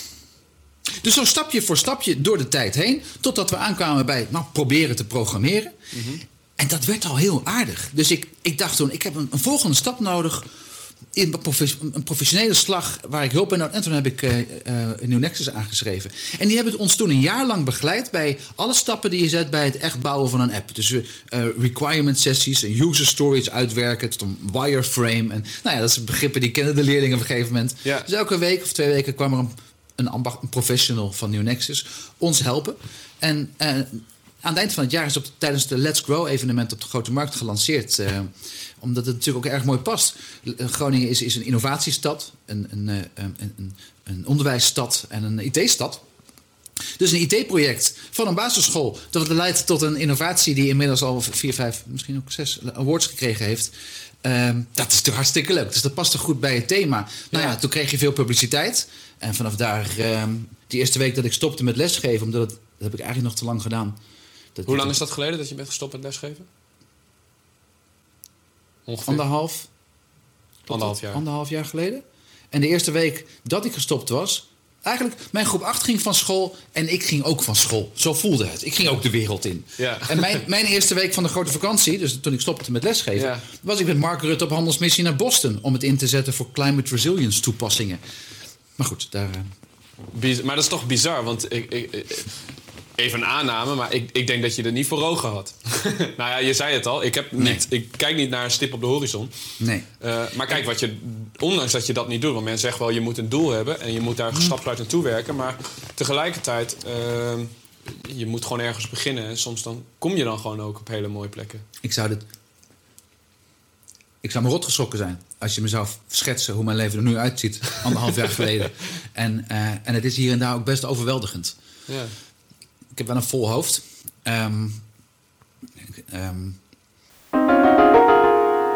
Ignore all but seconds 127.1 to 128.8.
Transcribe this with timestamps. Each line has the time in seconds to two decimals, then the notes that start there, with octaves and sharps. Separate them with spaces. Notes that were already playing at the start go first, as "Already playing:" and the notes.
127.33 C4 D#4
127.48 C#4 F4
127.63 D#4 F#4
127.78 F4 G#4
127.93 F#4 A#4
128.08 F4 G#4
128.24 F4 G#4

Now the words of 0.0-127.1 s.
dus zo stapje voor stapje door de tijd heen. Totdat we aankwamen bij nou, proberen te programmeren. En dat werd al heel aardig. Dus ik, ik dacht toen, ik heb een, een volgende stap nodig. In een professionele slag waar ik hulp bij nodig En toen heb ik uh, uh, New Nexus aangeschreven. En die hebben ons toen een jaar lang begeleid bij alle stappen die je zet bij het echt bouwen van een app. Dus uh, requirement sessies, user stories uitwerken, tot een wireframe. En nou ja, dat zijn begrippen die kennen de leerlingen op een gegeven moment. Dus elke week of twee weken kwam er een een, ambacht, een professional van New Nexus ons helpen. En uh, aan het eind van het jaar is op, tijdens de Let's Grow evenement op de Grote Markt gelanceerd. Uh, omdat het natuurlijk ook erg mooi past. Eh, Groningen is, is een innovatiestad, een, een, een, een onderwijsstad en een IT-stad. Dus een IT-project van een basisschool. Dat leidt tot een innovatie die inmiddels al vier, vijf, misschien ook zes awards gekregen heeft. Ehm, dat is toch hartstikke leuk. Dus dat past toch goed bij het thema. Nou ja, toen kreeg je veel publiciteit. En vanaf daar, um, die eerste week dat ik stopte met lesgeven, omdat het, dat heb ik eigenlijk nog te lang gedaan. Dat Hoe lang is dat geleden dat je bent gestopt met lesgeven? Ongeveer. Anderhalf. Anderhalf jaar. Anderhalf jaar geleden. En de eerste week dat ik gestopt was, Eigenlijk, mijn groep 8 ging van school en ik ging ook van school. Zo voelde het. Ik ging ook de wereld in. Ja. En mijn, mijn eerste week van de grote vakantie, dus toen ik stopte met lesgeven, was ik met Mark Rutte op handelsmissie naar Boston om het in te zetten voor climate resilience toepassingen. Maar goed, daar. Eh, maar dat is toch bizar, want ik, ik, even een aanname, maar ik, ik denk dat je er niet voor ogen had. nou ja, je zei het al. Ik, heb niet, ik kijk niet naar een stip op de horizon. Nee. Uh, maar kijk, wat je, ondanks dat je dat niet doet. Want mensen zeggen wel, je moet een doel hebben. En je moet daar stapsgeluid naartoe werken. Maar tegelijkertijd, uh, je moet gewoon ergens beginnen. En soms dan kom je dan gewoon ook op hele mooie plekken. Ik zou dit... Ik zou me rot geschrokken zijn als je me zou schetsen hoe mijn leven er nu uitziet, anderhalf jaar geleden. En, uh, en het is hier en daar ook best overweldigend. Ja ik heb wel een vol hoofd. Um, um,